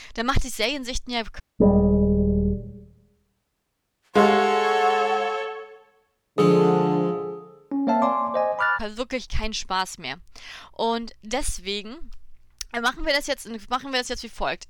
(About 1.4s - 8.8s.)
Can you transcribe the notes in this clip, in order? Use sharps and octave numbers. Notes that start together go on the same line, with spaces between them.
D#1 G3 G#3
G#3 G4 A4 C#5 F5 F#5 C6
G#2 D3 F3 G#4 A4
C#4
A#3 C4 C#5 E5 F5 A5
D5 G#5 C6 D6
C5 D#5 G#5
B5 D6 F6 F#6 A6